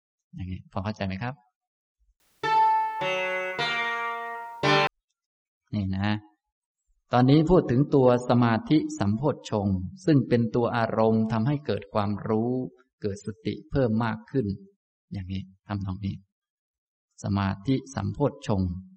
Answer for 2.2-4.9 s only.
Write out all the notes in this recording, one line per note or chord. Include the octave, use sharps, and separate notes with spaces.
A4
F#3
A#3
D3 G3 A3